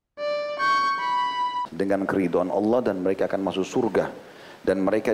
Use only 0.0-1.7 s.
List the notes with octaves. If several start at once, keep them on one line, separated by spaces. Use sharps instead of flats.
D5
C#6 G6
B5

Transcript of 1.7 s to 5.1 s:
dengan keriduan Allah dan mereka akan masuk surga. Dan mereka